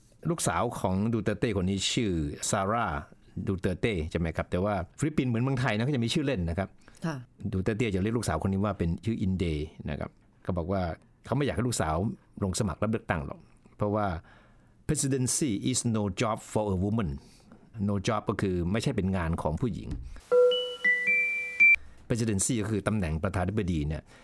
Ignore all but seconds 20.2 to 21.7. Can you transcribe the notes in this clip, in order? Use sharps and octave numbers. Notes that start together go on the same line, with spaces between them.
B4
F#7
B6
D7
D7